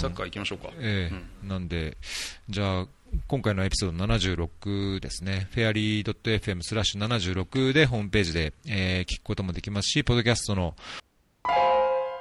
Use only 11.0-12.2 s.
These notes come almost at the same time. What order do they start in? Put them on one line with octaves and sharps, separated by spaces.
B5 F5 G#5 C5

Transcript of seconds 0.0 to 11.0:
サッカー行きましょうか。ええ。なんで、じゃあ、今回のエピソード76ですね、フェアリー .fm スラッシュ76でホームページで、えー聞くこともできますし、ポッドキャストの